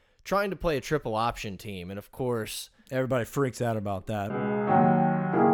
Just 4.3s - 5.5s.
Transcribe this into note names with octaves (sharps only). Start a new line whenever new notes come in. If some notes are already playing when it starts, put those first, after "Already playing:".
Already playing: C#2 B2 G#3 B3
D#2 D#3 F#3
D#3 A#3 E4 G#4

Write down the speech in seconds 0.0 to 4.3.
trying to play a triple option team. And of course, Everybody freaks out about that.